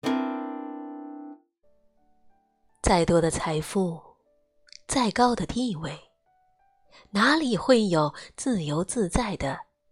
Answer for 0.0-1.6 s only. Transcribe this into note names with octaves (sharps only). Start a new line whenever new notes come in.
B3 C4 D4 E4 F4 A#4